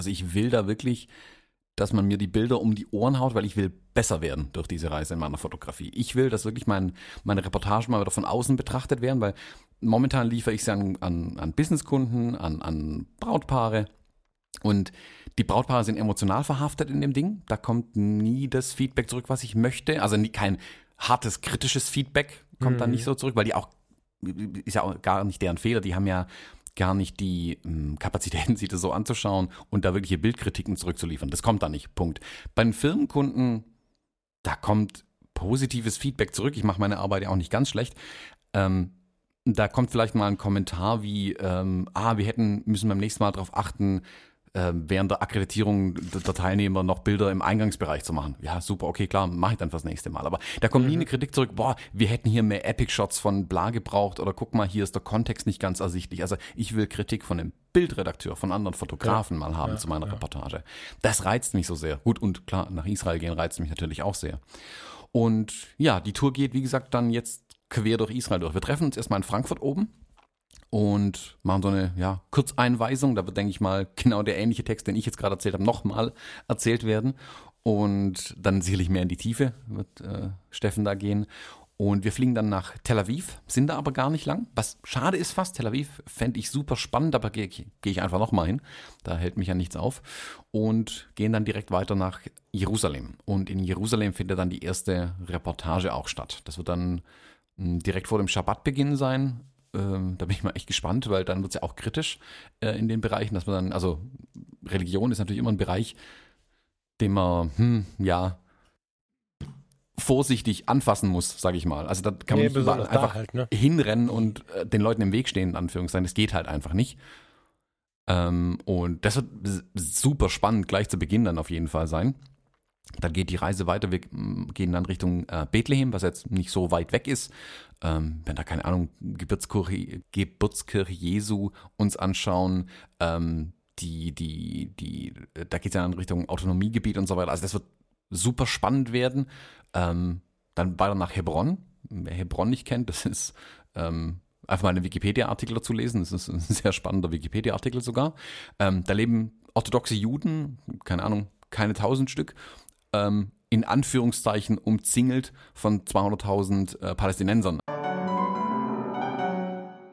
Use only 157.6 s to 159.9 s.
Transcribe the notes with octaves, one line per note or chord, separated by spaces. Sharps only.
D3 D5
F#3 F#5
G2
B5
B3 C6
D2 B5
C3
E1
E1
F#5
C3 G5
F#3 F#5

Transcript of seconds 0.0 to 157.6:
Also ich will da wirklich, dass man mir die Bilder um die Ohren haut, weil ich will besser werden durch diese Reise in meiner Fotografie. Ich will, dass wirklich mein, meine Reportagen mal wieder von außen betrachtet werden, weil momentan liefere ich sie an, an, an Businesskunden, an, an Brautpaare und die Brautpaare sind emotional verhaftet in dem Ding. Da kommt nie das Feedback zurück, was ich möchte. Also nie, kein hartes, kritisches Feedback kommt mhm. dann nicht so zurück, weil die auch, ist ja auch gar nicht deren Fehler. Die haben ja gar nicht die ähm, Kapazitäten, sich das so anzuschauen und da wirkliche Bildkritiken zurückzuliefern. Das kommt da nicht. Punkt. Bei den Firmenkunden, da kommt positives Feedback zurück. Ich mache meine Arbeit ja auch nicht ganz schlecht. Ähm, da kommt vielleicht mal ein Kommentar wie, ähm, ah, wir hätten, müssen beim nächsten Mal darauf achten, äh, während der Akkreditierung der Teilnehmer noch Bilder im Eingangsbereich zu machen. Ja, super, okay, klar, mache ich dann fürs nächste Mal. Aber da kommt mhm. nie eine Kritik zurück, boah, wir hätten hier mehr Epic-Shots von bla gebraucht oder guck mal, hier ist der Kontext nicht ganz ersichtlich. Also ich will Kritik von dem Bildredakteur, von anderen Fotografen ja, mal haben ja, zu meiner ja. Reportage. Das reizt mich so sehr. Gut, und klar, nach Israel gehen reizt mich natürlich auch sehr. Und ja, die Tour geht, wie gesagt, dann jetzt quer durch Israel durch. Wir treffen uns erstmal in Frankfurt oben und machen so eine ja, Kurzeinweisung. Da wird, denke ich mal, genau der ähnliche Text, den ich jetzt gerade erzählt habe, nochmal erzählt werden. Und dann sicherlich mehr in die Tiefe wird äh, Steffen da gehen. Und wir fliegen dann nach Tel Aviv, sind da aber gar nicht lang. Was schade ist fast, Tel Aviv fände ich super spannend, aber gehe geh ich einfach nochmal hin. Da hält mich ja nichts auf. Und gehen dann direkt weiter nach Jerusalem. Und in Jerusalem findet dann die erste Reportage auch statt. Das wird dann hm, direkt vor dem Schabbatbeginn sein. Ähm, da bin ich mal echt gespannt, weil dann wird es ja auch kritisch äh, in den Bereichen, dass man dann, also Religion ist natürlich immer ein Bereich, den man, hm, ja, vorsichtig anfassen muss, sage ich mal. Also da kann man nee, nicht einfach halt, ne? hinrennen und äh, den Leuten im Weg stehen, in Anführungszeichen. Das geht halt einfach nicht. Ähm, und das wird super spannend gleich zu Beginn dann auf jeden Fall sein. Dann geht die Reise weiter. Wir gehen dann Richtung äh, Bethlehem, was jetzt nicht so weit weg ist. Ähm, wenn da keine Ahnung Geburtskirche, Geburtskirche Jesu uns anschauen, ähm, die die die, da geht es ja in Richtung Autonomiegebiet und so weiter. Also das wird super spannend werden. Ähm, dann weiter nach Hebron. Wer Hebron nicht kennt, das ist ähm, einfach mal einen Wikipedia-Artikel dazu lesen. Das ist ein sehr spannender Wikipedia-Artikel sogar. Ähm, da leben orthodoxe Juden, keine Ahnung, keine tausend Stück, ähm, in Anführungszeichen umzingelt von 200.000 äh, Palästinensern.